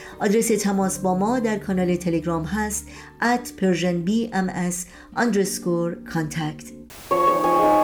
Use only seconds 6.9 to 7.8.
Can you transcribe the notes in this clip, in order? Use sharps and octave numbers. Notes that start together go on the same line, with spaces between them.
F3 C#5
G#3 D#4 C#5
F3 G#5
G#3 D#4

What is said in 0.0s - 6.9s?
آدرس تماس با ما در کانال تلگرام هست at persianbms underscore contact.